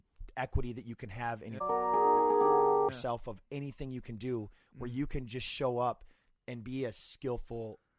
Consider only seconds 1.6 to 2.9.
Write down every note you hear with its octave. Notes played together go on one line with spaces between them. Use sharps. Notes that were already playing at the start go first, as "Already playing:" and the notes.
Already playing: F#3 D5
B3 A#4
G#4
D#4
G#4
G#4
D3 G4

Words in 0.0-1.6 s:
equity that you can have in Yeah.